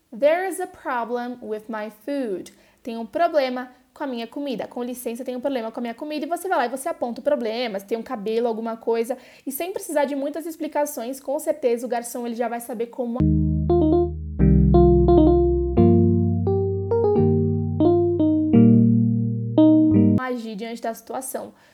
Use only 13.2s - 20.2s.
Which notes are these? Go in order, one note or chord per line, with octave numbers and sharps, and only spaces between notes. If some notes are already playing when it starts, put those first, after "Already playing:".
Already playing: D#2 D#3 G#3 D#4
F4
D#4
F4
C2 C3 D#3 G3
F4
F4
D#4
F4
G2 F3 A#3 F4
G4
A#4
G#4
G2 D#3 A#3 G4
D#4
F4
D#4
A#2 G3 A#3
D#4
G#2 G3 A#3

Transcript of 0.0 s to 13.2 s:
There is a problem with my food. Tem um problema com a minha comida. Com licença, tem um problema com a minha comida. E você vai lá e você aponta o problema, se tem um cabelo, alguma coisa. E sem precisar de muitas explicações, com certeza o garçom ele já vai saber como